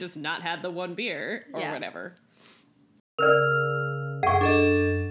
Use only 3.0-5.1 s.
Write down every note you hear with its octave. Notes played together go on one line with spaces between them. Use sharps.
C#3 A#4 D5 E6 F6 F7
F#2 G#4 F#5 C#6
D4 A4 D#5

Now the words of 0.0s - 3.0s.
just not had the one beer or Yeah. whatever.